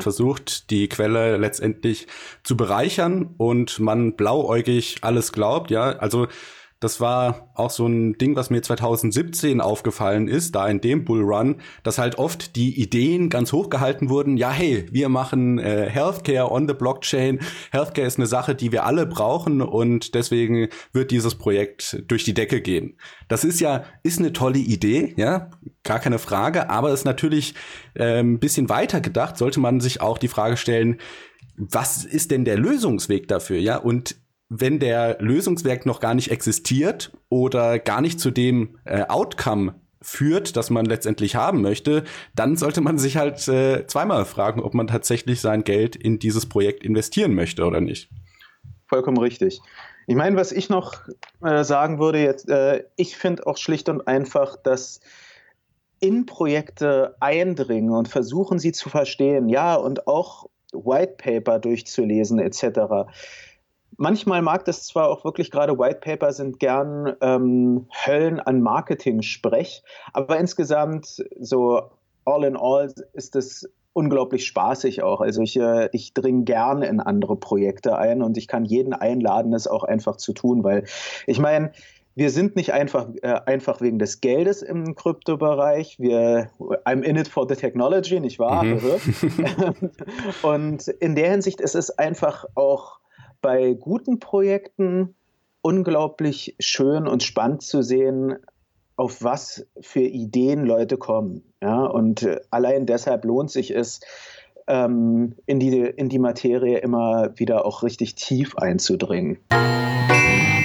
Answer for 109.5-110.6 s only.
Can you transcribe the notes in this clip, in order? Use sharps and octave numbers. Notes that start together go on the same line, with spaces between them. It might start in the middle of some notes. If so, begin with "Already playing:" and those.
B2 F4 G#4 A#4 A#6
D3 F#4 B4 C7 D7 E7
E2 G3
G#2 D#3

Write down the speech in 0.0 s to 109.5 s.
versucht, die Quelle letztendlich zu bereichern und man blauäugig alles glaubt, ja. Also das war auch so ein Ding, was mir 2017 aufgefallen ist, da in dem Bullrun, dass halt oft die Ideen ganz hoch gehalten wurden. Ja, hey, wir machen äh, Healthcare on the Blockchain. Healthcare ist eine Sache, die wir alle brauchen und deswegen wird dieses Projekt durch die Decke gehen. Das ist ja, ist eine tolle Idee, ja, gar keine Frage, aber ist natürlich äh, ein bisschen weiter gedacht, sollte man sich auch die Frage stellen, was ist denn der Lösungsweg dafür, ja? Und wenn der Lösungswerk noch gar nicht existiert oder gar nicht zu dem äh, Outcome führt, das man letztendlich haben möchte, dann sollte man sich halt äh, zweimal fragen, ob man tatsächlich sein Geld in dieses Projekt investieren möchte oder nicht. Vollkommen richtig. Ich meine, was ich noch äh, sagen würde jetzt, äh, ich finde auch schlicht und einfach, dass in Projekte eindringen und versuchen, sie zu verstehen, ja, und auch White Paper durchzulesen etc Manchmal mag das zwar auch wirklich gerade White Paper sind gern ähm, Höllen an Marketing-Sprech, aber insgesamt so all in all ist es unglaublich spaßig auch. Also ich, äh, ich dringe gern in andere Projekte ein und ich kann jeden einladen, es auch einfach zu tun, weil ich meine, wir sind nicht einfach, äh, einfach wegen des Geldes im Kryptobereich. Wir, I'm in it for the technology, nicht wahr? Mhm. und in der Hinsicht ist es einfach auch bei guten Projekten unglaublich schön und spannend zu sehen, auf was für Ideen Leute kommen. Ja? Und äh, allein deshalb lohnt sich es, ähm, in, die, in die Materie immer wieder auch richtig tief einzudringen.